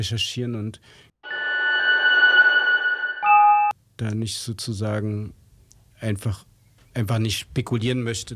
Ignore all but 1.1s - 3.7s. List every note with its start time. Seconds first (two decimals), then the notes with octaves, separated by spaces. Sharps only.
1.31 F#6 A6
1.80 G6
3.23 G#5 D#6 E7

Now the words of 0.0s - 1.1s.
recherchieren und